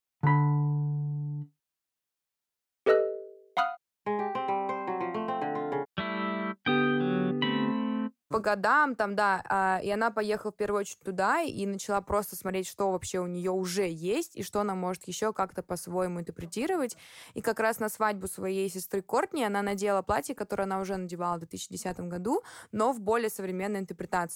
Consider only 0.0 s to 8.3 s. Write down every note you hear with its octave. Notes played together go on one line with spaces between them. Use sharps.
D3 B5
G4 A4 B4 D#5 E6 F#6
F5 F#5 B5 D#6 F6 F#6
G#3
G4
C4
G3
C5
F#3
F3
A3
C4
D3
F4
C#3
G3 A3 E4
D3 B3 G4 G5 D#6
F#3
A3 C4 B5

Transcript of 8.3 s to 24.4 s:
По годам, там, да. А, и она поехала в первую очередь туда и начала просто смотреть, что вообще у нее уже есть и что она может еще как-то по-своему интерпретировать. И как раз на свадьбу своей сестры Кортни она надела платье, которое она уже надевала в 2010 году, но в более современной интерпретации.